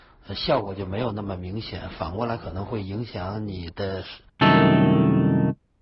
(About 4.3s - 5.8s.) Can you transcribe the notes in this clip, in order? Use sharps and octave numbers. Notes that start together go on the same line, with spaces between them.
C2 F#2 D#3 A3 A4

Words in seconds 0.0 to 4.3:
效果就没有那么明显，反过来可能会影响你的，